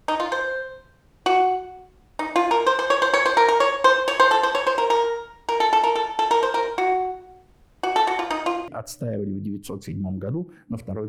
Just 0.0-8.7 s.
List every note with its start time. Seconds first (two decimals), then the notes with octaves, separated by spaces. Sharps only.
0.08 D#4
0.20 F4
0.32 C5
1.26 F#4
2.19 D#4
2.36 F4
2.51 A#4
2.67 C5
2.79 C5
2.90 C#5
3.02 C5
3.14 C#5
3.26 C5
3.37 A#4
3.49 A#4
3.60 C#5
3.84 C5
4.08 C#5
4.20 C5
4.31 A4
4.43 C5
4.55 C#5
4.67 C5
4.78 A#4
4.90 A#4
5.49 A#4
5.60 A4
5.73 A4
5.84 A#4
5.95 A4
6.19 A4
6.31 A#4
6.43 C5
6.54 A#4
6.78 F#4
7.83 F#4
7.96 A4
8.07 F#4
8.19 F4
8.31 D#4
8.46 F4